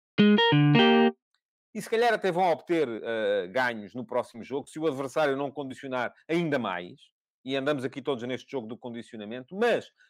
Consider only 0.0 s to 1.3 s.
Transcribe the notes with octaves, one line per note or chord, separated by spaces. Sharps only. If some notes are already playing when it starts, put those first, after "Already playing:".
G#3
A#4
D3
A#3 G4